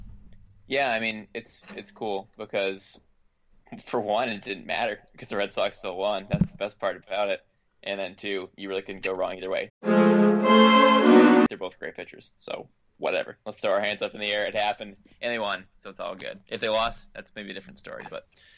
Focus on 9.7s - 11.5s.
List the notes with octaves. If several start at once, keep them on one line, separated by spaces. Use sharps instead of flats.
F3 G#3 A3
A3 C#4 C5 C6
F#3 A#3 B3 D4 D#4 F#4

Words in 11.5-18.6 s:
They're both great pitchers, so whatever. Let's throw our hands up in the air. It happened, and they won, so it's all good. If they lost, that's maybe a different story, but